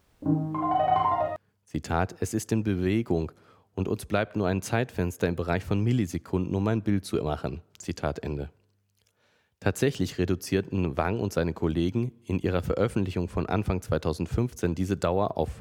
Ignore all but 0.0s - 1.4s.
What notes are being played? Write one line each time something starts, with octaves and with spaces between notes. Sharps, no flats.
G#2 D#3
C6
F5
F#5
D#5
F#5
C6
A#5
F5
D#5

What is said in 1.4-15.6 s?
Zitat, es ist in Bewegung und uns bleibt nur ein Zeitfenster im Bereich von Millisekunden, um ein Bild zu machen. Zitat Ende. Tatsächlich reduzierten Wang und seine Kollegen in ihrer Veröffentlichung von Anfang 2015 diese Dauer auf